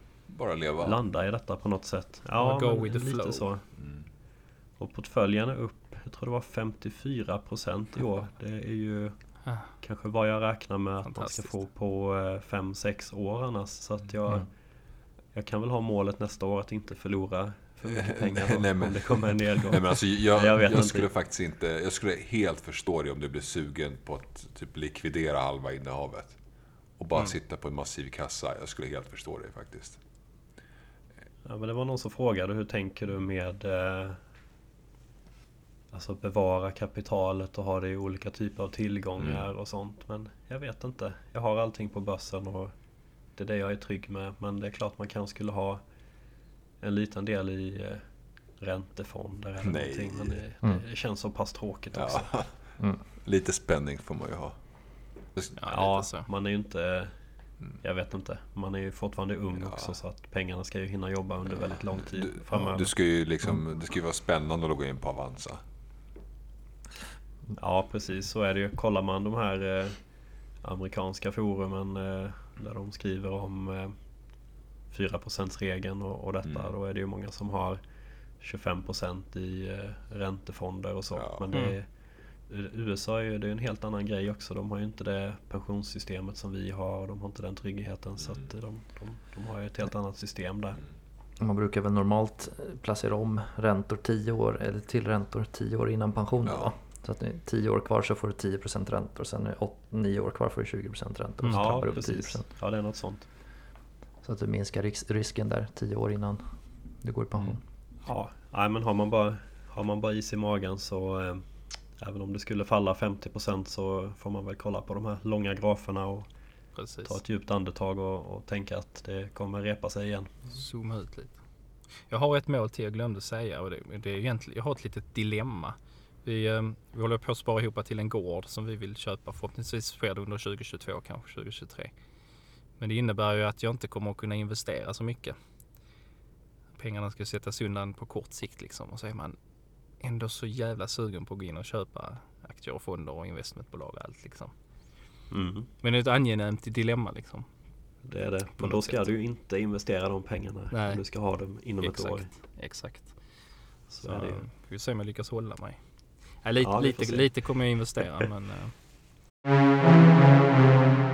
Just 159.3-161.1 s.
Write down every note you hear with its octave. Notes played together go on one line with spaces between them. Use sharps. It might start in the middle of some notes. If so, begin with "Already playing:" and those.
C#3
C3 E3
C#3
C3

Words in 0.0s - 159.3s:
Bara leva. landa i detta på något sätt. Bara go with the lite flow. så. Mm. Och portföljen är upp, jag tror det var 54% i år. Det är ju Ah. kanske vad jag räknar med att man ska få på 5-6 år annars. Så att jag, Mm. Jag kan väl ha målet nästa år att inte förlora för mycket pengar då, Nej, men- om det kommer en nedgång. Nej, men alltså, jag, Jag jag, skulle faktiskt inte... Jag skulle helt förstå dig om du blev sugen på att typ likvidera halva innehavet. Och bara Mm. sitta på en massiv kassa. Jag skulle helt förstå dig faktiskt. Ja, men det var någon som frågade hur tänker du med eh, Alltså bevara kapitalet och ha det i olika typer av tillgångar Mm. och sånt. Men jag vet inte. Jag har allting på börsen och det är det jag är trygg med. Men det är klart man kanske skulle ha en liten del i eh, räntefonder eller Nej. någonting. Men det, Mm. det känns så pass tråkigt också. Ja. Mm. Lite spänning får man ju ha. Ja, Ja, man är ju inte... Jag vet inte. Man är ju fortfarande ung Ja. också så att pengarna ska ju hinna jobba under väldigt lång tid Du, framöver. du ska ju liksom, det ska ju vara spännande att logga in på Avanza. Ja precis så är det ju. Kollar man de här eh, amerikanska forumen eh, där de skriver om eh, 4%-regeln och, och detta. Mm. Då är det ju många som har 25% i eh, räntefonder och så. Ja. Men det Mm. är, USA är ju det är en helt annan grej också. De har ju inte det pensionssystemet som vi har. och De har inte den tryggheten. Så att de, de, de har ju ett helt annat system där. Man brukar väl normalt eh, placera om räntor 10 år eller till räntor 10 år innan pensionen Ja. va? Så att det är 10 år kvar så får du 10% räntor. Sen är 9 år kvar får du 20% räntor. Och så Ja trappar du upp precis. 10%. Ja det är något sånt. Så att du minskar risk- risken där 10 år innan du går i pension. Mm. Ja, nej, men har man bara, har man bara is i magen så eh, Även om det skulle falla 50% så får man väl kolla på de här långa graferna och Precis. ta ett djupt andetag och, och tänka att det kommer repa sig igen. Zooma ut lite. Jag har ett mål till jag glömde säga och det, det är egentligen, jag har ett litet dilemma. Vi, eh, vi håller på att spara ihop till en gård som vi vill köpa. Förhoppningsvis sker det under 2022, kanske 2023. Men det innebär ju att jag inte kommer att kunna investera så mycket. Pengarna ska sättas undan på kort sikt liksom och så är man ändå så jävla sugen på att gå in och köpa aktier och fonder och investmentbolag och allt liksom. Mm, Men det är ett angenämt dilemma liksom. det är det. Men då ska sätt. du inte investera de pengarna. Nej. Du ska ha dem inom ett år. Exakt, exakt. Så Så är det ju. vi får se om jag lyckas hålla mig. Ja, lite, Ja, lite, lite kommer jag investera men eh,